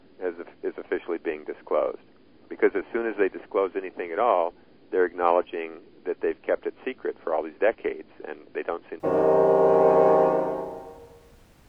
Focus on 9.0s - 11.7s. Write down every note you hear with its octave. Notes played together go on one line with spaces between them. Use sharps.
F#2 C3 D#3